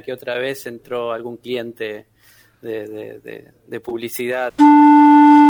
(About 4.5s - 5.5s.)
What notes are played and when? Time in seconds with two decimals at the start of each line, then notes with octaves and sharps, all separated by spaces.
4.59 D4